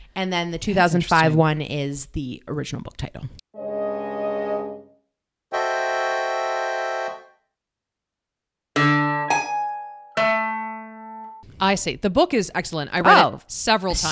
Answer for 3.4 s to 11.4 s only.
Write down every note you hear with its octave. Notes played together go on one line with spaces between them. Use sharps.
G2 C#3 G#3 C#5 D#5
F#4 A4 C5 D#5 E5 G5
D3
G#5
A3